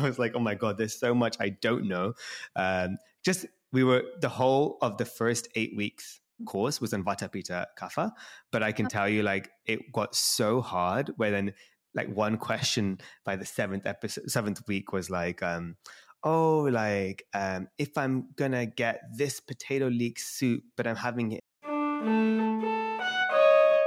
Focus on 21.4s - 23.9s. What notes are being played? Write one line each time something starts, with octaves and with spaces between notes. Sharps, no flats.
D4
A3 A4
A4
F#5
C#5 D#5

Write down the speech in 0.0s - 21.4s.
I was like, oh my God, there's so much I don't know. Um, just, we were, the whole of the first eight weeks course was on Vata Pitta Kapha. But I can tell you, like, it got so hard where then, like, one question by the seventh episode, seventh week was like, um, oh, like, um, if I'm gonna get this potato leek soup, but I'm having it